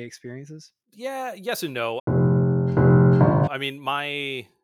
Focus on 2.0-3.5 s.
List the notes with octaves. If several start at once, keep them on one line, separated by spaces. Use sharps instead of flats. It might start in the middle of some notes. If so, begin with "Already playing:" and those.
F1
F1
G1